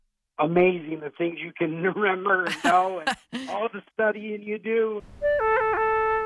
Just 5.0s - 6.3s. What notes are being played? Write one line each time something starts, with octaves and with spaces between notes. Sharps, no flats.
D5
A4
C5
A4
F4
A4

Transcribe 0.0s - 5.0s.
amazing the things you can remember and know, and all the studying you do.